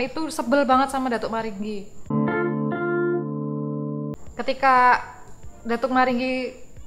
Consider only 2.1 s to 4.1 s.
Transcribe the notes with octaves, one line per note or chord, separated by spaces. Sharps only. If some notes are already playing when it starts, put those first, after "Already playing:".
Already playing: D3 A3 C4
F4 A4
F4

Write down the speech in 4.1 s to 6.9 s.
Ketika Datuk Maringgi